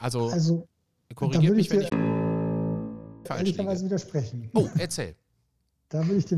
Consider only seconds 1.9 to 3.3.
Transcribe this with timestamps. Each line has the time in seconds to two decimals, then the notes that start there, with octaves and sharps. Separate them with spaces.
1.92 A1